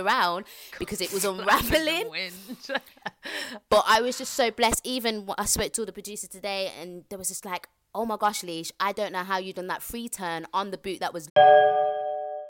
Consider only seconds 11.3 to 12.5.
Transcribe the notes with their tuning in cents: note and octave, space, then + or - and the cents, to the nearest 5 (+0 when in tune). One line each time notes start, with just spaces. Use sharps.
G#4 +45 D5 +30 F#5 +10